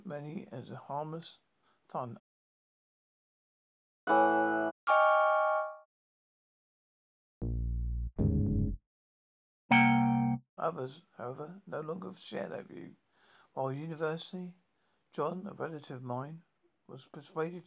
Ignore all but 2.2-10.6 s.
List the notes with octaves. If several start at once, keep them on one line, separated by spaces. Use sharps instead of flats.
A2 E3 E5 F#5
D#5 G5 G#5 C#6 D6 F6
A#1
G1 D#2 G#2 C#3
F1
C2 A#3 F#5 G5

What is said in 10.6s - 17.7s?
Others, however, no longer share that view. While university, John, a relative of mine, was persuaded